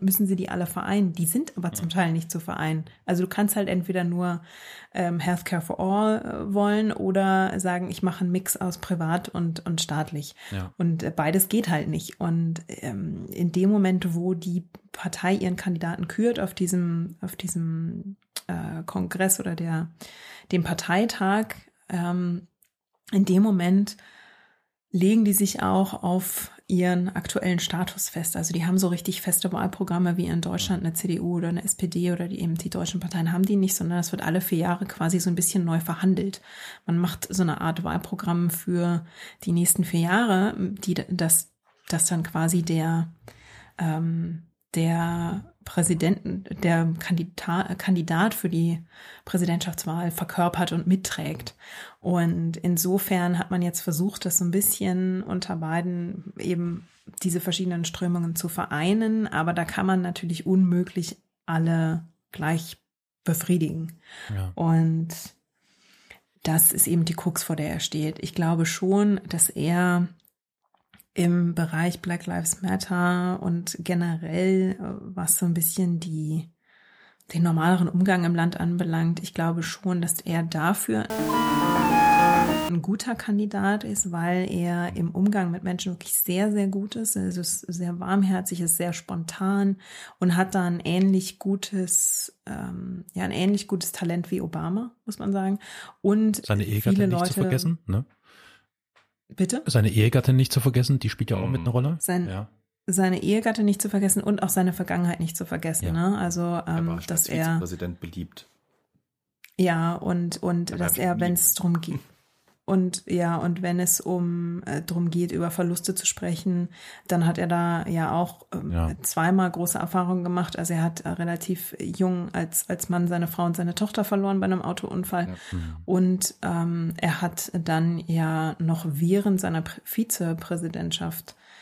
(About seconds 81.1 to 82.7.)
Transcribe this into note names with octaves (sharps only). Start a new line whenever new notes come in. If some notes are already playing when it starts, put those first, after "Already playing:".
Already playing: A3
D#3
C6
A#3 B5
D3
F3
D#2
A5
A#3 G#5
D3
F3
D#2
D#4 A#5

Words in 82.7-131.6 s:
ein guter Kandidat ist, weil er im Umgang mit Menschen wirklich sehr, sehr gut ist. Er ist sehr warmherzig, ist sehr spontan und hat da ein ähnlich gutes, ähm, ja, ein ähnlich gutes Talent wie Obama, muss man sagen. Und Seine Ehegattin nicht Leute, zu vergessen, ne? Bitte? Seine Ehegattin nicht zu vergessen, die spielt ja auch mit einer Rolle. Sein- ja. Seine Ehegatte nicht zu vergessen und auch seine Vergangenheit nicht zu vergessen. Ja. Ne? Also, Er ähm, war dass er Vizepräsident beliebt. ja und und Er dass er, wenn es drum geht und ja, und wenn es um äh, darum geht, über Verluste zu sprechen, dann hat er da ja auch ähm, ja. zweimal große Erfahrungen gemacht. Also er hat äh, relativ jung als, als Mann seine Frau und seine Tochter verloren bei einem Autounfall. Ja. Mhm. Und ähm, er hat dann ja noch während seiner Vizepräsidentschaft